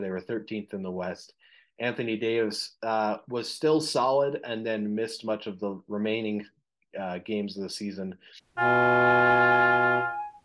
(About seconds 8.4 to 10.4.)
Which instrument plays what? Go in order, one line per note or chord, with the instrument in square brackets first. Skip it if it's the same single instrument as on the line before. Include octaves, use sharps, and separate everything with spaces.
[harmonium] B2 [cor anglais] F4 [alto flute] G#5